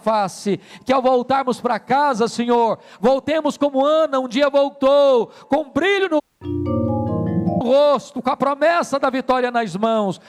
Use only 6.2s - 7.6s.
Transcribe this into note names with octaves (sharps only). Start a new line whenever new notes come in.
F#2 B2 D4 F4
A2 A#3 D#4 C5 C#5 D6
C5 G#5
E3 G3 E4 A#4 D#5 C6
F3 F#3 G#3 E4
D5 D#5 F5 G5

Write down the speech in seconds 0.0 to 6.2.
face. Que ao voltarmos para casa, Senhor, voltemos como Ana um dia voltou, com brilho no